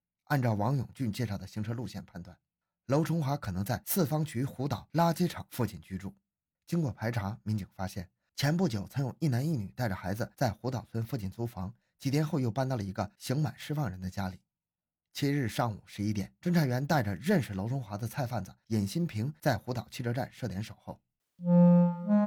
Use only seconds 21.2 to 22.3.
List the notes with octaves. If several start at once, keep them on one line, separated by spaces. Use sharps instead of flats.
F3
G#3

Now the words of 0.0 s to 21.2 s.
按照王永俊介绍的行车路线判断，娄春华可能在四方渠湖岛垃圾场附近居住。经过排查，民警发现。前不久，曾有一男一女带着孩子在湖岛村附近租房，几天后又搬到了一个刑满释放人的家里。七日上午十一点，侦查员带着认识娄中华的菜贩子尹新平在湖岛汽车站设点守候。